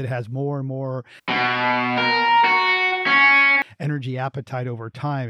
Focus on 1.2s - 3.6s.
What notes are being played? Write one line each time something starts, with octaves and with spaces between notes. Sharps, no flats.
B2
A#4
F#4
C#4